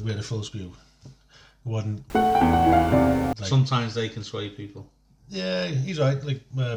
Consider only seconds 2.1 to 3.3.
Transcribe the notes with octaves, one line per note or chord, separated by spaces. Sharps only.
A3 F#5
G5
E2
F#5
E3
F5
C3 D5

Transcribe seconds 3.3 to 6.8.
like Sometimes they can sway people. yeah, he's right. Like uh,